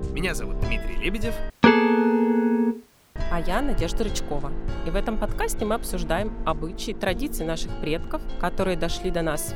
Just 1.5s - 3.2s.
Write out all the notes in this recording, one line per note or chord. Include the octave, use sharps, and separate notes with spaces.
A#3 B3 G#4 A4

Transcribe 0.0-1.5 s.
Меня зовут Дмитрий Лебедев.